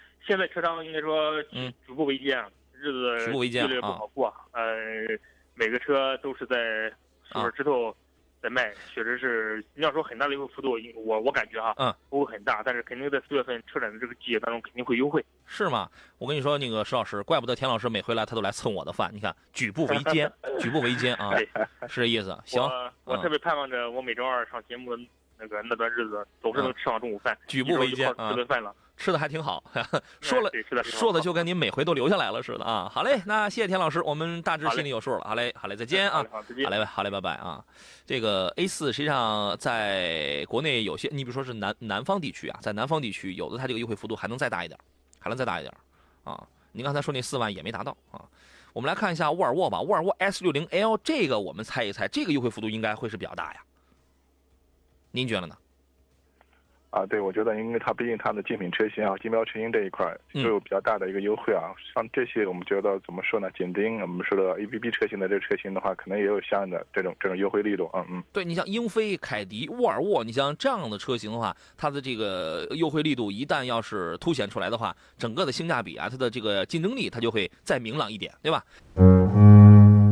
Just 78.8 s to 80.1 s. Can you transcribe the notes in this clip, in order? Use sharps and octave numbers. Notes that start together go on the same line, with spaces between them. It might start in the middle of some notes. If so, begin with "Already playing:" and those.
F#2
G#2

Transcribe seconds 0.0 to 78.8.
现在车商应该说，嗯，举步维艰，日子举步维艰不好过。呃，每个车都是在手指头。在卖，确实是你要说很大的一个幅度，我我感觉哈，嗯，不会很大，但是肯定在四月份车展的这个季节当中肯定会优惠，是吗？我跟你说，那个石老师，怪不得田老师每回来他都来蹭我的饭，你看举步维艰， 举步维艰啊，是这意思。行，我特别盼望着我每周二上节目的那个那段日子，总是能吃上中午饭，举步维艰啊，吃顿饭了。吃的还挺好，说了说的就跟您每回都留下来了似的啊！好嘞，那谢谢田老师，我们大致心里有数了。好嘞，好嘞，再见啊！好，嘞，好嘞，拜拜啊！这个 A 四实际上在国内有些，你比如说是南南方地区啊，在南方地区有的它这个优惠幅度还能再大一点，还能再大一点啊！您刚才说那四万也没达到啊！我们来看一下沃尔沃吧，沃尔沃 S 六零 L 这个我们猜一猜，这个优惠幅度应该会是比较大呀？您觉得呢？啊，对，我觉得，因为它毕竟它的竞品车型啊，竞标车型这一块都有比较大的一个优惠啊。像这些，我们觉得怎么说呢？紧盯我们说的 A B B 车型的这个车型的话，可能也有相应的这种这种优惠力度。嗯嗯。对你像英菲、凯迪、沃尔沃，你像这样的车型的话，它的这个优惠力度一旦要是凸显出来的话，整个的性价比啊，它的这个竞争力它就会再明朗一点，对吧？